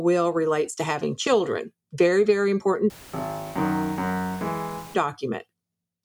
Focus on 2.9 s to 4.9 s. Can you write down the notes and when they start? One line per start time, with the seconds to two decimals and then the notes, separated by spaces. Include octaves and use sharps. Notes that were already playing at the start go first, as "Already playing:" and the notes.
3.13 G#1
3.56 F#2 D#3
3.98 F#2
4.41 E3 G#3